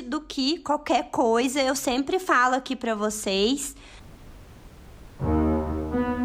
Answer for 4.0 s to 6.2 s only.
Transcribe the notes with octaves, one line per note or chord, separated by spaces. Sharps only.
D#2
B3